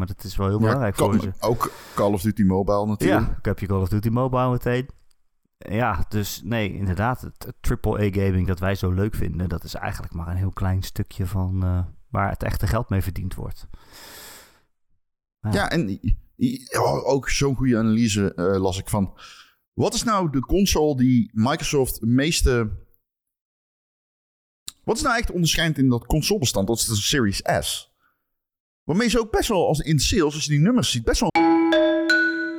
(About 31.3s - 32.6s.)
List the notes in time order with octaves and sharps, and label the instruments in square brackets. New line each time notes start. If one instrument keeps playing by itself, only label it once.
[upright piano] E4 [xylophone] G#5
[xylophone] D#5
F#6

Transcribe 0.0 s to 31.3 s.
Maar dat is wel heel belangrijk voor ze. Ook Call of Duty Mobile natuurlijk. Ja, ik heb je Call of Duty Mobile meteen. Ja, dus nee, inderdaad. Het, AAA-gaming dat wij zo leuk vinden... dat is eigenlijk maar een heel klein stukje van... eh, waar het echte geld mee verdiend wordt. Ja. Ja, en oh, ook zo'n goede analyse eh, las ik van... Wat is nou de console die Microsoft het meeste... Wat is nou echt onderscheidend in dat consolebestand? Dat is de Series S. Waarmee ze ook best wel, als in sales, als je die nummers ziet, best wel